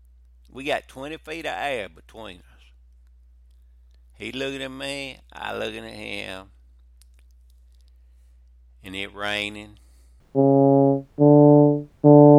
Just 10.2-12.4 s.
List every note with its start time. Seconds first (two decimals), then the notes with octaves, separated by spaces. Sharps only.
10.35 C#3
11.20 D3
12.04 D3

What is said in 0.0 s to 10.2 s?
We got 20 feet of air between us. He looking at me, I looking at him. And it raining.